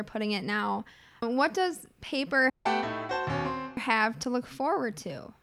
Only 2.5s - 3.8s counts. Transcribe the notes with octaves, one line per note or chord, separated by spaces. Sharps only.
A3 B3 G4 F#5 G5 A5
A2 A3 D#4 E4
F#4 C5 A5
D#2 B2 C#4
C4 C6